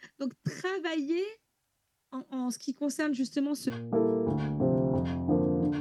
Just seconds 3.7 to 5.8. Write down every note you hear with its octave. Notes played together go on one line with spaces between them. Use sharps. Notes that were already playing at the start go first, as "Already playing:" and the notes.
Already playing: A#2
G3 A#3 E4 A4
D2
C3 F3 C4
F2
D3 F3 A#3
D3